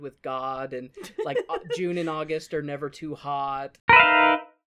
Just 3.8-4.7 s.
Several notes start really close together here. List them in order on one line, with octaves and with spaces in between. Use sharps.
A#4 B4 E5 F5 D#4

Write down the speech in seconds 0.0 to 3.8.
with God, and like June and August are never too hot,